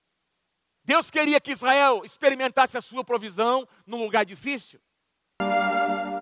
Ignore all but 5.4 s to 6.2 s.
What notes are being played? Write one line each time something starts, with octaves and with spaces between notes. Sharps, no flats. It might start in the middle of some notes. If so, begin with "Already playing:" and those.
Already playing: G3 A#3 D4 F5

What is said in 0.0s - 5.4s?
Deus queria que Israel experimentasse a sua provisão num lugar difícil.